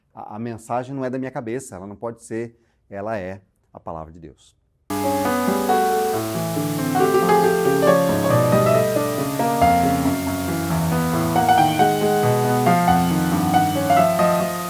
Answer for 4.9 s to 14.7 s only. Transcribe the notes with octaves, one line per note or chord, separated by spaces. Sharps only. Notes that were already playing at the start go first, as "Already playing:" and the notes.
Already playing: G2 G#4
C#4
B3
G3
A3 F#4
A3
A2
E3
D3
C4
F#4
A3 G4
G4
F3
G#4
A3 G4
C#3 G4
D5
F3 C#5
G#2
C#5
B2 D5
G3 D#5
E5
A3 D#5
D4
C#3
A#3
F2 F5
C#3
F#2
F#2
E3
E2
B3
A2
A#3 F#5
F#5
D#3 G5
G#3 F#5
G#3
B2
B3
F3 F5
F2 F#5
D#3
G2
D#3 F#5
C#4
F5
F3 E5
F3 D#5
F3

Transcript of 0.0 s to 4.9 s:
a, a mensagem não é da minha cabeça, ela não pode ser, ela é a palavra de Deus.